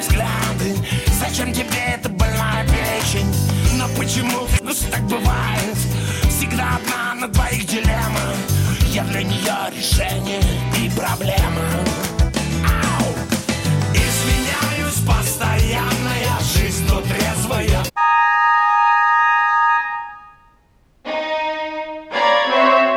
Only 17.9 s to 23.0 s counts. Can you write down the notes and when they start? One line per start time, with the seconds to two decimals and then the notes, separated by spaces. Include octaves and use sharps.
17.97 G#5 A#5 D#6
21.05 D#4
22.12 C#5 D5 F5 A#5 B5 G#6
22.47 C4 F#4 C5 C#5 E5